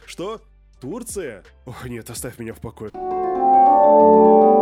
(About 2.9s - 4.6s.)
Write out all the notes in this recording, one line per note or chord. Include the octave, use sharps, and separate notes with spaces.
F#4
C5
F4
C4
C#5
D4
A3
F#2
G3
C#5
B3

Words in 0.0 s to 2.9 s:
Что? Турция? Ох, нет, оставь меня в покое.